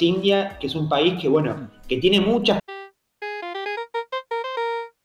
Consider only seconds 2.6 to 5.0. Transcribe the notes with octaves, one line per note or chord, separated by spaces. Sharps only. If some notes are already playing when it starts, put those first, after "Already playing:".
G4
G#4
F4
G4
G#4
A#4
A#4
C5
A#4
C5
A#4